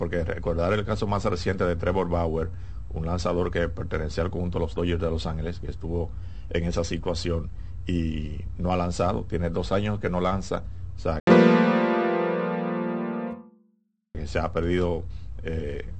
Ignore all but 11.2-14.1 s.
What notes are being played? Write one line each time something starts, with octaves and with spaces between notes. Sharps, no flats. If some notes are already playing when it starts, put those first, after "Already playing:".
F3 G3 A3 A#3 B4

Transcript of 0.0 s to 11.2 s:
porque recordar el caso más reciente de Trevor Bauer, un lanzador que pertenecía al conjunto de los Dodgers de Los Ángeles, que estuvo en esa situación y no ha lanzado, tiene dos años que no lanza, o sea